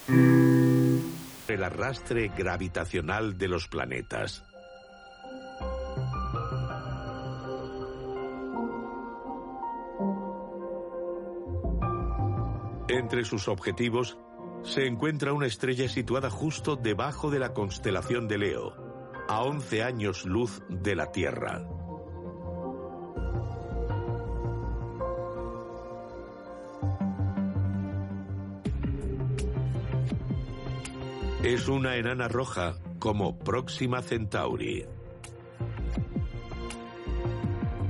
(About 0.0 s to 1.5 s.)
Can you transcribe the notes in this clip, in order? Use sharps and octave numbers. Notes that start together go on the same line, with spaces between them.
C3 E3